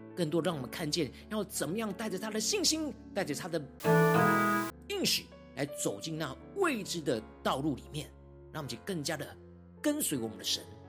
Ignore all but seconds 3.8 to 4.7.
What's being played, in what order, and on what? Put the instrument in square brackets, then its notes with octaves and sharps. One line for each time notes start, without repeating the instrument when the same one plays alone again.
[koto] E3 A3 [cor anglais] D4
[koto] B2 A#3 G5 [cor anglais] G#3 [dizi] E4